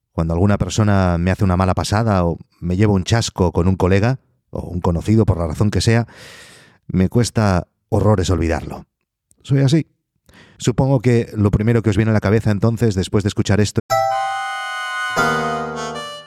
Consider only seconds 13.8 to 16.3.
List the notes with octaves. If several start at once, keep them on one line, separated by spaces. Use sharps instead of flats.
E5 G5
D#5 F#5 C6
D#2 B3 F5
A3
D5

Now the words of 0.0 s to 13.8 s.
cuando alguna persona me hace una mala pasada o me llevo un chasco con un colega o un conocido por la razón que sea, me cuesta horrores olvidarlo. Soy así. Supongo que lo primero que os viene a la cabeza entonces, después de escuchar esto,